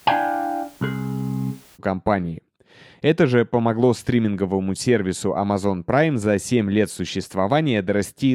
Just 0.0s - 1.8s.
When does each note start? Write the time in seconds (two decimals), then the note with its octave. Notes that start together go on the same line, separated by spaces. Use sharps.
0.07 D4 E4 D5 F5 G5 G#5
0.81 C2 G#4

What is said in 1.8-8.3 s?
компании. Это же помогло стриминговому сервису Amazon Prime за 7 лет существования дорасти